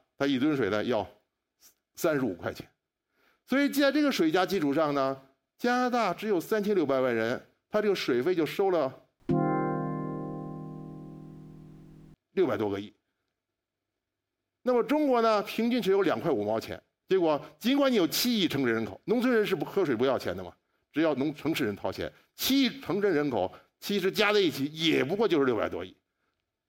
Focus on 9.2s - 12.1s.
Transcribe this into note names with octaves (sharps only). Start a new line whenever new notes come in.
D#3 G3 C4 F4